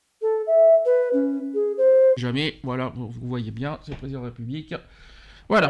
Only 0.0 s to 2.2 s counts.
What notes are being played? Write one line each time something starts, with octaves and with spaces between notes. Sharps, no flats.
A4
E5
B4
C#4
G#4
C5